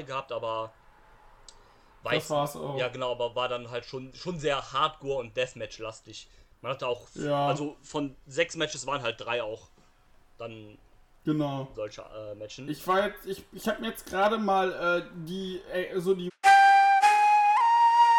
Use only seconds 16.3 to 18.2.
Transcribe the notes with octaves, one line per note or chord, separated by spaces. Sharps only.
G5
G#5
C6
A#5